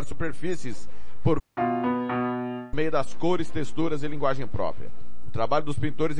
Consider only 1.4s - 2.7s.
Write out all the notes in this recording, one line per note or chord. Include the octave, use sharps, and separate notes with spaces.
B2 F4
B3
B2